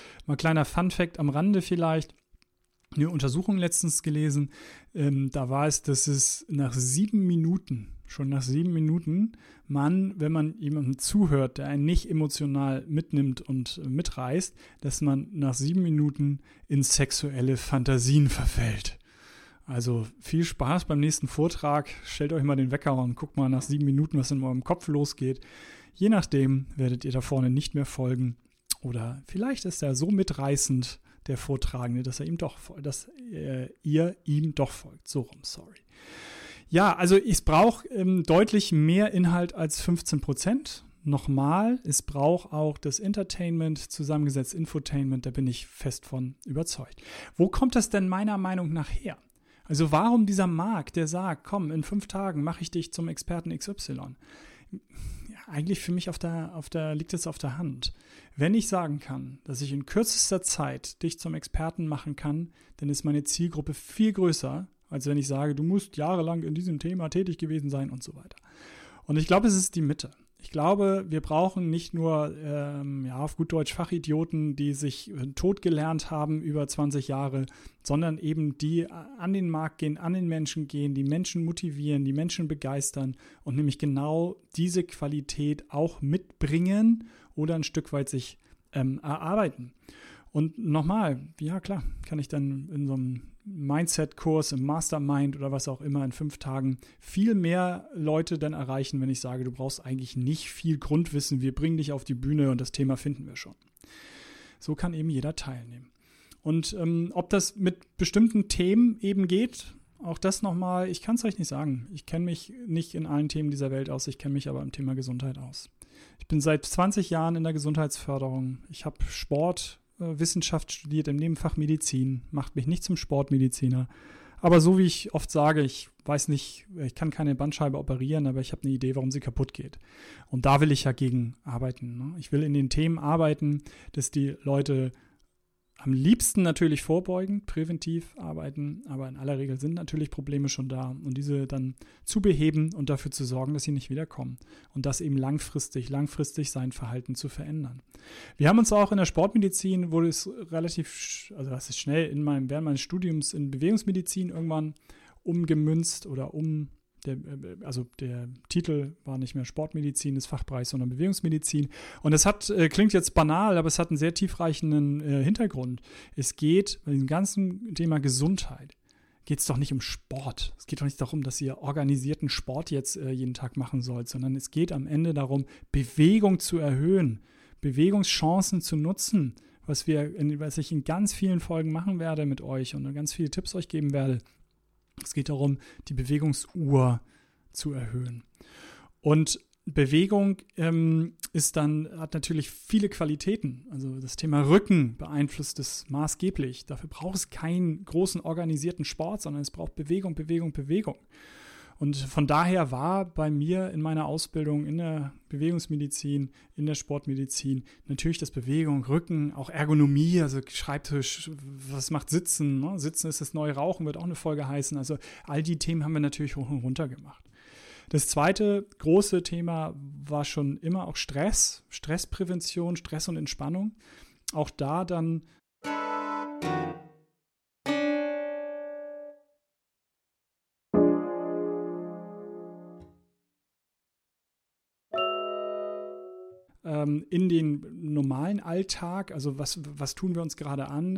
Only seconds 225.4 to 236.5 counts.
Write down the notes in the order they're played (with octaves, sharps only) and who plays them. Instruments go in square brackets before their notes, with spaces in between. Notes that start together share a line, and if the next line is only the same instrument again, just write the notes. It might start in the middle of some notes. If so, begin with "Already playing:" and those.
[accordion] G#3 A4 B4 [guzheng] D4 C#5 E5
[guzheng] F2 D#3 [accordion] F#4
[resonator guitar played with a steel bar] C#4 D4
[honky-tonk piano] F3 G#3 D4
[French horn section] G#3 B4 D#5 [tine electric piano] F#4 C#5 [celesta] E5 E6 F7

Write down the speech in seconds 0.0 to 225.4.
mal kleiner Fun fact am Rande vielleicht eine Untersuchung letztens gelesen. Ähm, da war es, dass es nach sieben Minuten schon nach sieben Minuten man, wenn man jemandem zuhört, der einen nicht emotional mitnimmt und mitreißt, dass man nach sieben Minuten in sexuelle Fantasien verfällt. Also viel Spaß beim nächsten Vortrag. Stellt euch mal den Wecker und guckt mal nach sieben Minuten, was in eurem Kopf losgeht. Je nachdem werdet ihr da vorne nicht mehr folgen. Oder vielleicht ist er so mitreißend, der Vortragende, dass er ihm doch, dass äh, ihr ihm doch folgt. So rum, sorry. Ja, also es braucht ähm, deutlich mehr Inhalt als 15 Prozent. Nochmal, es braucht auch das Entertainment, zusammengesetzt Infotainment, da bin ich fest von überzeugt. Wo kommt das denn meiner Meinung nach her? Also warum dieser Markt, der sagt, komm, in fünf Tagen mache ich dich zum Experten XY? Ja, eigentlich für mich auf der, auf der, liegt es auf der Hand. Wenn ich sagen kann, dass ich in kürzester Zeit dich zum Experten machen kann, dann ist meine Zielgruppe viel größer, als wenn ich sage, du musst jahrelang in diesem Thema tätig gewesen sein und so weiter. Und ich glaube, es ist die Mitte. Ich glaube, wir brauchen nicht nur, ähm, ja, auf gut Deutsch Fachidioten, die sich äh, tot gelernt haben über 20 Jahre, sondern eben die an den Markt gehen, an den Menschen gehen, die Menschen motivieren, die Menschen begeistern und nämlich genau diese Qualität auch mitbringen oder ein Stück weit sich ähm, erarbeiten. Und nochmal, ja klar, kann ich dann in so einem Mindset-Kurs, im Mastermind oder was auch immer in fünf Tagen viel mehr Leute dann erreichen, wenn ich sage, du brauchst eigentlich nicht viel Grundwissen, wir bringen dich auf die Bühne und das Thema finden wir schon. So kann eben jeder teilnehmen. Und ähm, ob das mit bestimmten Themen eben geht, auch das nochmal, ich kann es euch nicht sagen. Ich kenne mich nicht in allen Themen dieser Welt aus, ich kenne mich aber im Thema Gesundheit aus. Ich bin seit 20 Jahren in der Gesundheitsförderung. Ich habe Sportwissenschaft äh, studiert im Nebenfach Medizin, macht mich nicht zum Sportmediziner. Aber so wie ich oft sage, ich weiß nicht, ich kann keine Bandscheibe operieren, aber ich habe eine Idee, warum sie kaputt geht. Und da will ich ja gegen arbeiten. Ne? Ich will in den Themen arbeiten, dass die Leute am liebsten natürlich vorbeugend, präventiv arbeiten, aber in aller Regel sind natürlich Probleme schon da und diese dann zu beheben und dafür zu sorgen, dass sie nicht wiederkommen und das eben langfristig, langfristig sein Verhalten zu verändern. Wir haben uns auch in der Sportmedizin, wurde es relativ, also das ist schnell in meinem, während meines Studiums in Bewegungsmedizin irgendwann umgemünzt oder um der, äh, also der Titel war nicht mehr Sportmedizin des Fachbereichs, sondern Bewegungsmedizin. Und es hat, äh, klingt jetzt banal, aber es hat einen sehr tiefreichenden äh, Hintergrund. Es geht bei diesem ganzen Thema Gesundheit geht es doch nicht um Sport. Es geht doch nicht darum, dass ihr organisierten Sport jetzt äh, jeden Tag machen sollt, sondern es geht am Ende darum, Bewegung zu erhöhen, Bewegungschancen zu nutzen, was wir, in, was ich in ganz vielen Folgen machen werde mit euch und ganz viele Tipps euch geben werde. Es geht darum, die Bewegungsuhr zu erhöhen. Und Bewegung ähm, ist dann, hat natürlich viele Qualitäten. Also das Thema Rücken beeinflusst es maßgeblich. Dafür braucht es keinen großen organisierten Sport, sondern es braucht Bewegung, Bewegung, Bewegung. Und von daher war bei mir in meiner Ausbildung in der Bewegungsmedizin, in der Sportmedizin natürlich das Bewegung, Rücken, auch Ergonomie, also Schreibtisch, was macht Sitzen? Ne? Sitzen ist das neue Rauchen, wird auch eine Folge heißen. Also all die Themen haben wir natürlich hoch und runter gemacht. Das zweite große Thema war schon immer auch Stress, Stressprävention, Stress und Entspannung. Auch da dann